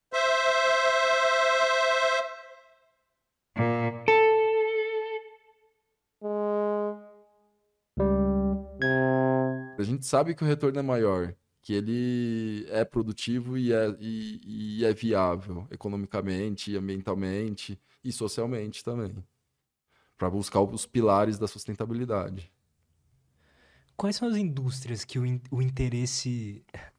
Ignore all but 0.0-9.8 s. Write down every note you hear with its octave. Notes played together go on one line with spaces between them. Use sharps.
C5 E5
A#2
A4
G#3
C#2 G3
C3 G#6